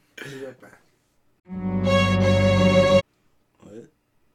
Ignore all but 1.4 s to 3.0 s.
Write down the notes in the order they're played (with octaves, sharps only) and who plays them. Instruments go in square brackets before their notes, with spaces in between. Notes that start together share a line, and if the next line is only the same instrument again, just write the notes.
[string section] G1 G2 F#3
C#5
C#5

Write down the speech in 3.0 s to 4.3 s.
What?